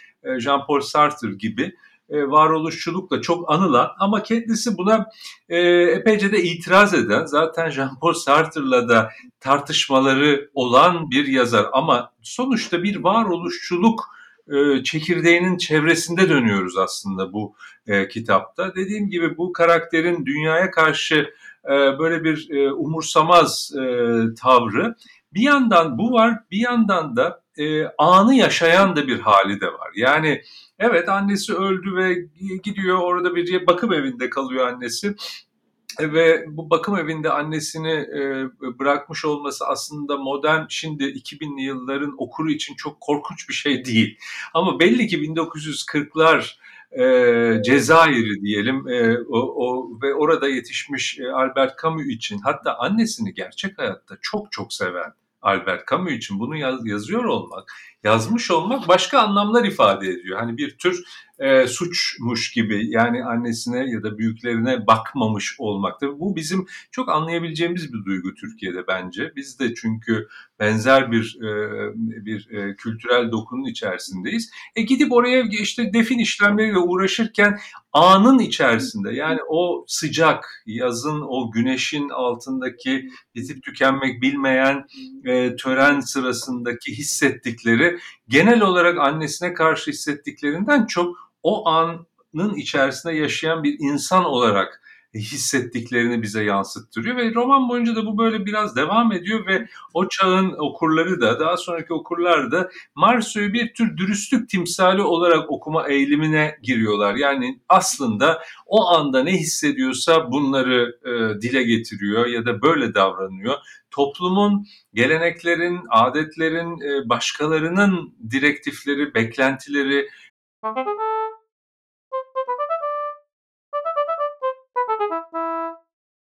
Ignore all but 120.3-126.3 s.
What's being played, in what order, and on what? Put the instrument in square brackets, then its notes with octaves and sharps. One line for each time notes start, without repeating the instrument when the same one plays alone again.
[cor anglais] A3
C4
G#4
A4
C5
C5
B4
D5
E5
D5
D5
E5
D5
E5
D5
C5
B4
A4
G#4
E4
E4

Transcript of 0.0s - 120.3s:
Jean-Paul Sartre gibi e, varoluşçulukla çok anılan ama kendisi buna e, epeyce de itiraz eden zaten Jean-Paul Sartre'la da tartışmaları olan bir yazar ama sonuçta bir varoluşçuluk e, çekirdeğinin çevresinde dönüyoruz aslında bu e, kitapta. Dediğim gibi bu karakterin dünyaya karşı e, böyle bir e, umursamaz e, tavrı bir yandan bu var bir yandan da e, anı yaşayan da bir hali de var. Yani Evet annesi öldü ve gidiyor orada bir bakım evinde kalıyor annesi ve bu bakım evinde annesini e, bırakmış olması aslında modern şimdi 2000'li yılların okuru için çok korkunç bir şey değil. Ama belli ki 1940'lar e, Cezayir'i diyelim e, o, o ve orada yetişmiş e, Albert Camus için hatta annesini gerçek hayatta çok çok seven Albert Camus için bunu yaz, yazıyor olmak, yazmış olmak başka anlamlar ifade ediyor. Hani bir tür e, suçmuş gibi yani annesine ya da büyüklerine bakmamış olmakta. Bu bizim çok anlayabileceğimiz bir duygu Türkiye'de bence. Biz de çünkü benzer bir e, bir e, kültürel dokunun içerisindeyiz. E gidip oraya işte defin işlemleriyle uğraşırken anın içerisinde yani o sıcak yazın o güneşin altındaki bitip tükenmek bilmeyen e, tören sırasındaki hissettikleri genel olarak annesine karşı hissettiklerinden çok o anın içerisinde yaşayan bir insan olarak hissettiklerini bize yansıttırıyor ve roman boyunca da bu böyle biraz devam ediyor ve o çağın okurları da daha sonraki okurlar da Marsu'yu bir tür dürüstlük timsali olarak okuma eğilimine giriyorlar. Yani aslında o anda ne hissediyorsa bunları e, dile getiriyor ya da böyle davranıyor. Toplumun, geleneklerin, adetlerin, e, başkalarının direktifleri, beklentileri,